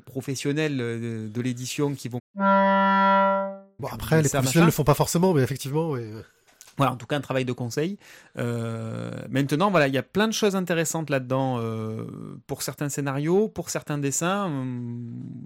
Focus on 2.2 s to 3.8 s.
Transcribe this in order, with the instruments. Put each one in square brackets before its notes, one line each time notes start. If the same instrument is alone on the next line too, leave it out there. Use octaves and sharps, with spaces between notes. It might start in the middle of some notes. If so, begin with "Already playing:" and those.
[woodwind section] G3